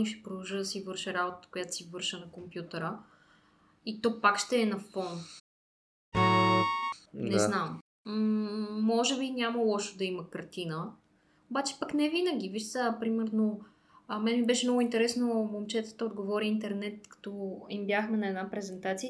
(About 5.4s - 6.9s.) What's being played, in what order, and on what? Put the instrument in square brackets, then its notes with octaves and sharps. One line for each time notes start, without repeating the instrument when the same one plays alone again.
[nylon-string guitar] A2 F#3 [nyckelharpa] A#5 C#6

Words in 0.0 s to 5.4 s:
и ще продължа да си върша работа, която си върша на компютъра. И то пак ще е на фон.